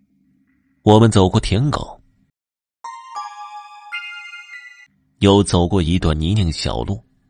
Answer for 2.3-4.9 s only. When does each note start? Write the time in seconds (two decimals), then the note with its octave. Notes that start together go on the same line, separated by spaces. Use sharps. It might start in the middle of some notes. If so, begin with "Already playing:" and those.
2.84 A#5 C6
3.15 G#5 D6
3.92 F6 C7 D#7 F7
4.53 B6